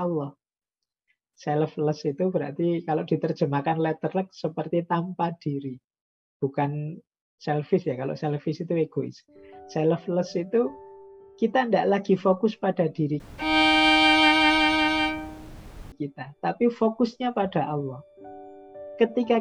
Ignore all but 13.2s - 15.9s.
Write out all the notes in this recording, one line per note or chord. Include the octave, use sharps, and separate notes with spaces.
D#4 G5